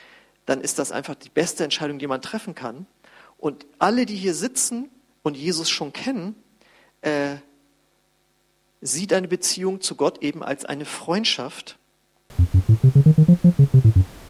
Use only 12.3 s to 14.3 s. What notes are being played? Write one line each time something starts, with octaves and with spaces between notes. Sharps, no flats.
F2
F#2
A2
C3
C#3
D#3
D#3
F3
F3
C#3
C3
A2
F#2